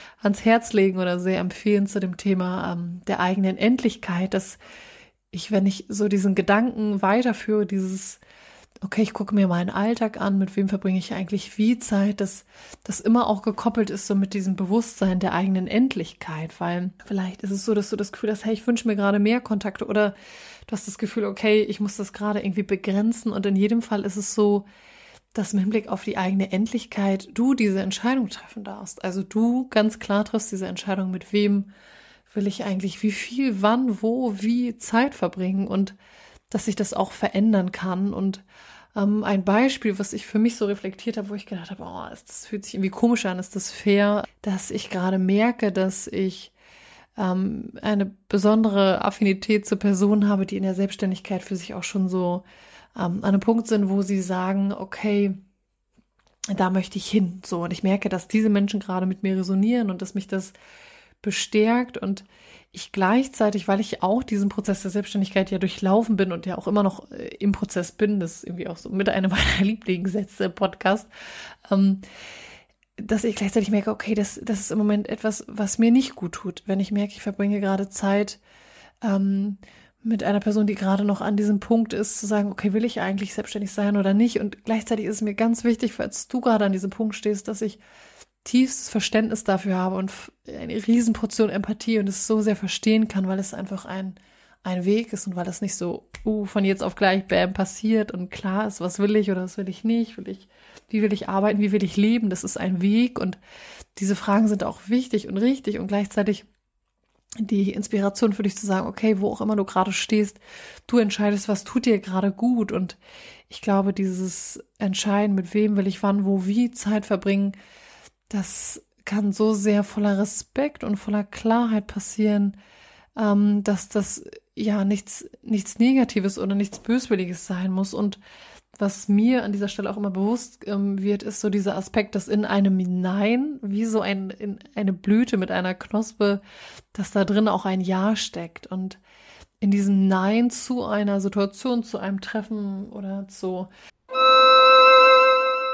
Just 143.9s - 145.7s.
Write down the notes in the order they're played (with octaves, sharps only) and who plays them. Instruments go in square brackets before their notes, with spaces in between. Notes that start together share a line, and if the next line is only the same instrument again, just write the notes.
[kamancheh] C5 E6